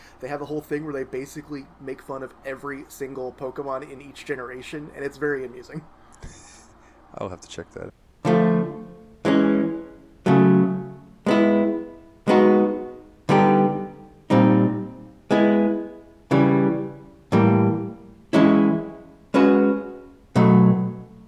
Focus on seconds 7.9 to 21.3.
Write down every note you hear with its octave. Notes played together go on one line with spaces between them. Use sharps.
D3 F3 A3
E3 G#3 C#4
C#3 F#3 A3
G#3 B3 E4
G#3 B3 D#4 F#4
D3 G3 B3 D#4 G4
A#2 G3 C4 D#4
G#3 B3 E4
C#3 E3 G3
A2 E3 G3 A#3
E3 G#3 C#4 E4
G#3 C#4 F#4 B4
B2 F#3 A3